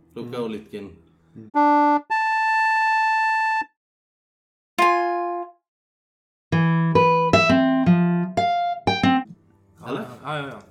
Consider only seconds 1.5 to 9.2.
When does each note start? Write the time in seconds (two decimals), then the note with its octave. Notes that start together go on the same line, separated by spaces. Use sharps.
1.55 D4
2.10 A5
4.78 F4 G#5
6.52 E3
6.95 B4
7.33 E5
7.49 C4
7.86 F3
8.37 F5
8.87 G5
9.03 C4